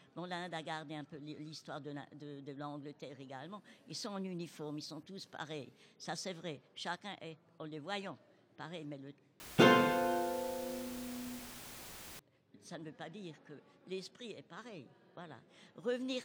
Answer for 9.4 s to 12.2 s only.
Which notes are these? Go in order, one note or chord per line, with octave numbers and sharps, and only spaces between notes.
B3 F4 A4 C5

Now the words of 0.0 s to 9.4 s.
Bon, l'Inde a gardé un peu l'histoire de la- de- de l'Angleterre également. Ils sont en uniforme, ils sont tous pareils. Ça, c'est vrai. Chacun est, en les voyant, pareil. Mais